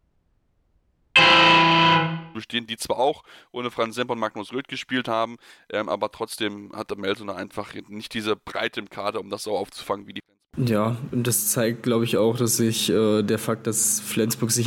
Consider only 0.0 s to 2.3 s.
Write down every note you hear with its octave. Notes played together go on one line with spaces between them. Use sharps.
E3 C5